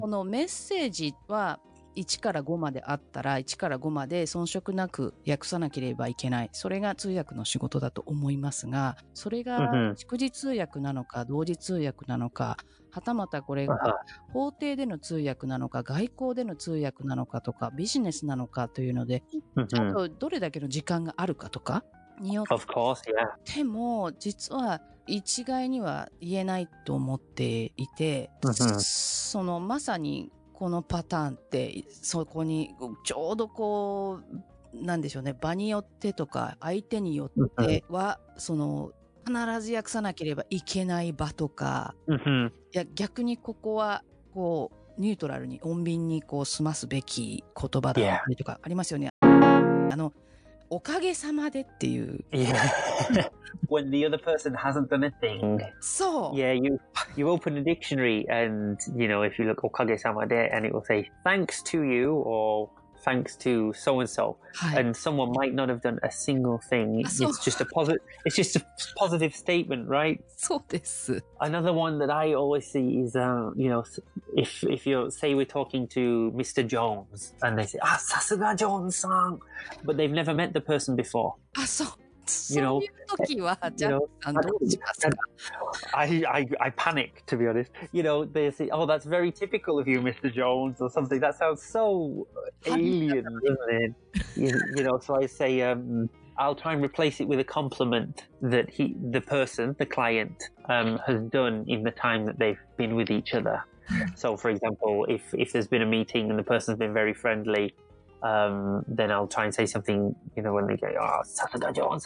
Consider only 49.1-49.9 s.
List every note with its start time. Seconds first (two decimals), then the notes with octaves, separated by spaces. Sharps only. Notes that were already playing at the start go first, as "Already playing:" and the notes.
49.22 C#3 F3 A#3 C#4
49.42 C#4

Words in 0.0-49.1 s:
そのメッセージは 1から5まであったら、1から5まで遜色なく訳さなければいけない。それが通訳の仕事だと思いますが、それうんがうん逐次通訳なのか、同時通訳なのか、はたまたこれが Uh-huh. 法廷での通訳なのか、外交での通訳なのかとか、ビジネスなのかというので、あ Mhm. とどれだけの時間があるかとかによっ.ても、実は一概には言えないと思っていて、そのまさにこのパターンって、そこにちょうどこう、なんでしょうね、場によってとか、相手によっては、その、必ず訳さなければいけない場とか、Mhm. いや逆にここはこうニュートラルに穏便にこう済ますべき言葉だったりとかありますよね。